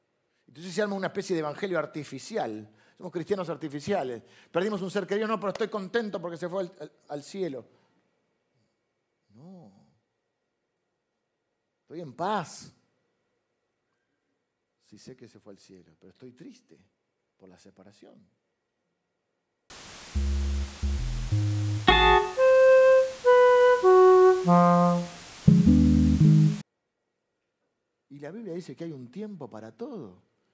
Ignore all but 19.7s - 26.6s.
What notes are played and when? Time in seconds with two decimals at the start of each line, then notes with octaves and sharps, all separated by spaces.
20.15 C#2
20.82 C#2
20.98 E1
21.31 G#2
21.88 A1 F#4 G#4 A5
22.37 C5
23.25 B4
23.82 F#4
24.44 F3
25.47 D3 F3 G#3
25.65 D#2 G#3 B3 D4
26.20 D#3 G#3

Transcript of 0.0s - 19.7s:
Entonces se arma una especie de evangelio artificial. Somos cristianos artificiales. Perdimos un ser querido, no, pero estoy contento porque se fue al cielo. No. Estoy en paz. Si sé que se fue al cielo, pero estoy triste por la separación.